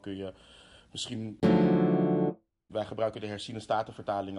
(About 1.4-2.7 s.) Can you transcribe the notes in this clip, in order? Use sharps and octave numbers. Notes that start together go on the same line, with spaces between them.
D3 F3 F#3 A3 D#4 E4